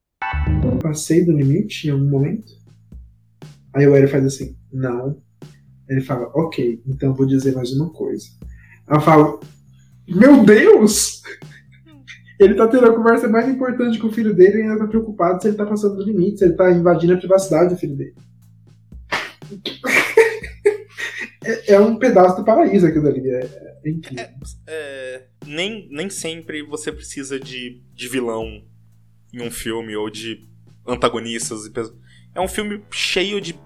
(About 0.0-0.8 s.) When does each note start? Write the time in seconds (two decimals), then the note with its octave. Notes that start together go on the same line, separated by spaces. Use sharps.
0.22 G5 A5 B5 C#6 E6 F#6
0.33 D2
0.47 D#2 G#2 D#3
0.63 A2 D3 F#3 B3 C4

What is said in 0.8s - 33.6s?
passei do limite em algum momento? Aí o Hélio faz assim: Não. Ele fala: Ok, então vou dizer mais uma coisa. Eu falo: Meu Deus! Ele tá tendo a conversa mais importante com o filho dele e ainda tá preocupado se ele tá passando do limite, se ele tá invadindo a privacidade do filho dele. É, é um pedaço do paraíso aquilo ali. É, é incrível. é, nem, nem sempre você precisa de, de vilão em um filme ou de antagonistas. e pe- É um filme cheio de